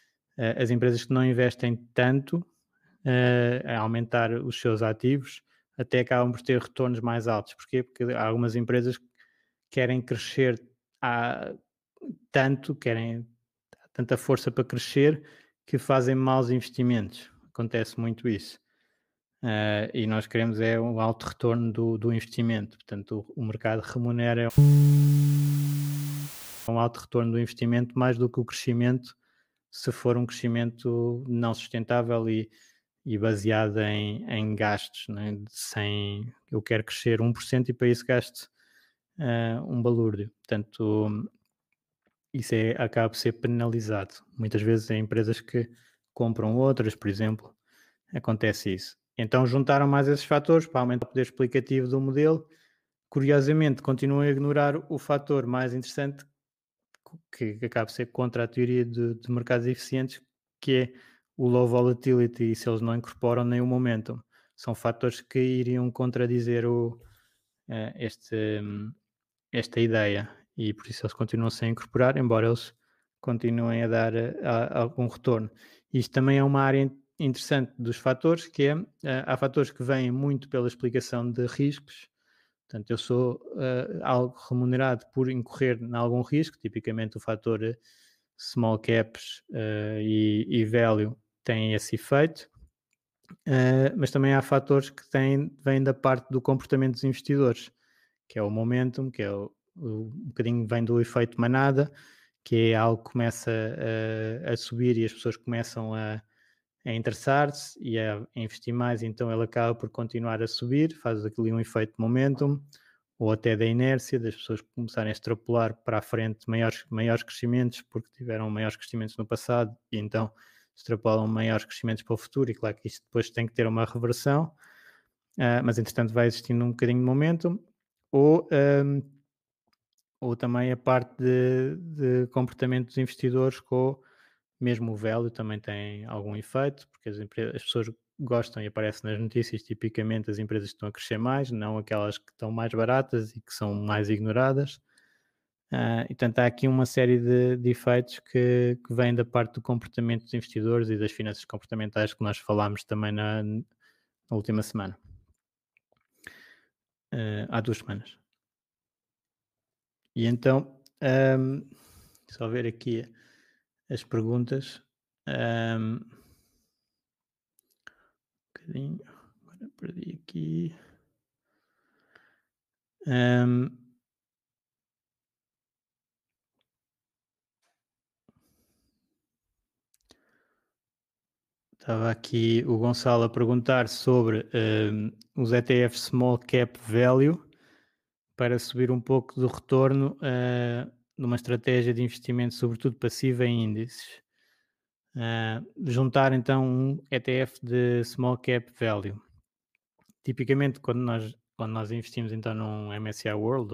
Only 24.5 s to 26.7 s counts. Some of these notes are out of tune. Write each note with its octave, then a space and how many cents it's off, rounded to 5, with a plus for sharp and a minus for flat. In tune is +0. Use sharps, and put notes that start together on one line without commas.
D3 -30